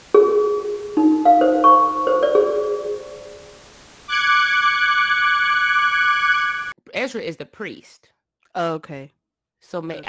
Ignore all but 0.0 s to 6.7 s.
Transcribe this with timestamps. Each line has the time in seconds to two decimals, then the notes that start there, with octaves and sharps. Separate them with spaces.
0.14 G#4
0.97 D#4
1.25 F5
1.41 C5
1.64 C#6
2.07 C5
2.23 D5
2.35 G#4
4.08 D6 F#6 G#6 C#7